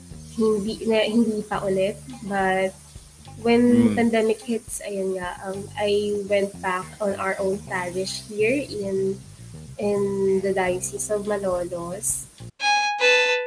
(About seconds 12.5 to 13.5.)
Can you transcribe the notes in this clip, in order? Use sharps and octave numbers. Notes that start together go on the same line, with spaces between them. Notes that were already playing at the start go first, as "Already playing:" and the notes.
G#5
B4 A5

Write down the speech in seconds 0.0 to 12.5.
hindi na, hindi pa ulit. But when mm. pandemic hits, ayun nga, um, I went back on our own parish here in in the Diocese of Malolos.